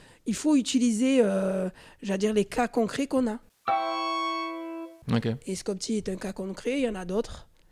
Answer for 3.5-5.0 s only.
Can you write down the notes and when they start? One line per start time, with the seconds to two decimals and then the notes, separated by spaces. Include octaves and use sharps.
3.68 E4 C5 E5 F5 G5 C#6 E6